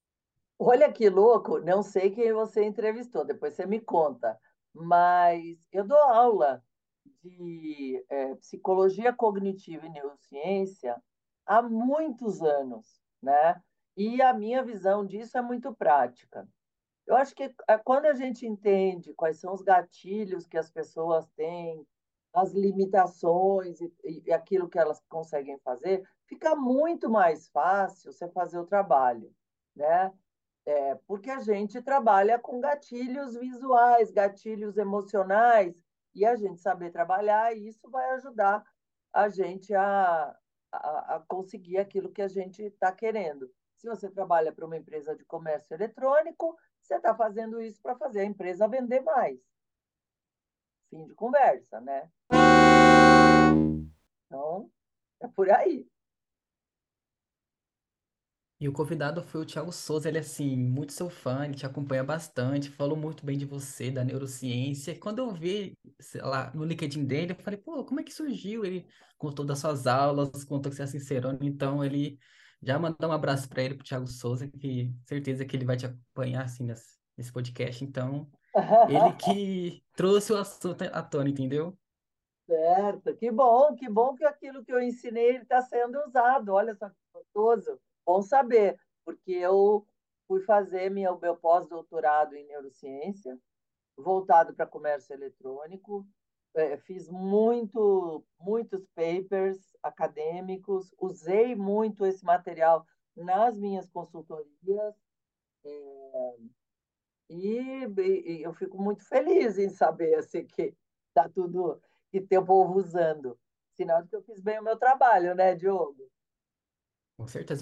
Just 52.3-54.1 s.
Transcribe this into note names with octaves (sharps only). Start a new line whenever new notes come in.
D#2 C4 F#4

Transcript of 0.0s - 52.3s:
Olha que louco, não sei quem você entrevistou, depois você me conta. Mas eu dou aula de é, psicologia cognitiva e neurociência há muitos anos, né? E a minha visão disso é muito prática. Eu acho que é, quando a gente entende quais são os gatilhos que as pessoas têm, as limitações e, e aquilo que elas conseguem fazer, fica muito mais fácil você fazer o trabalho, né? É, porque a gente trabalha com gatilhos visuais, gatilhos emocionais, e a gente saber trabalhar, isso vai ajudar a gente a, a, a conseguir aquilo que a gente está querendo. Se você trabalha para uma empresa de comércio eletrônico, você está fazendo isso para fazer a empresa vender mais. Fim de conversa, né?